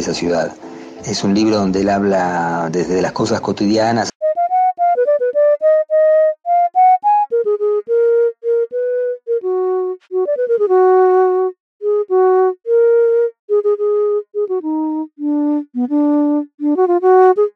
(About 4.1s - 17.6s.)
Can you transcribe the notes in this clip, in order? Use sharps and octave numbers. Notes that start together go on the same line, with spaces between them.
D#5
F5
F#5
F5
B4
D5
B4
D5
D#5
D#5
F5
F#5
G#5
A#4
G#4
G#4
A#4
A#4
B4
A#4
F#4
F#4
D5
B4
A#4
G#4
F#4
G#4
F#4
A#4
G#4
G#4
G#4
G#4
F#4
D#4
D4
B3
D4
D4
F#4
F4
F#4
G#4